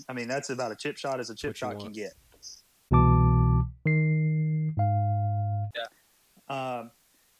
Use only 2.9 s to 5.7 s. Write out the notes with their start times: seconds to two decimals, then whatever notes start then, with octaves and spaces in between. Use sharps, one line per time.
2.91 C2 B2 E3 A5 D6
3.86 D#3 C7
4.77 G#2 F5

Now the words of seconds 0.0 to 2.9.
I mean, that's about a chip shot as a chip what you shot can get.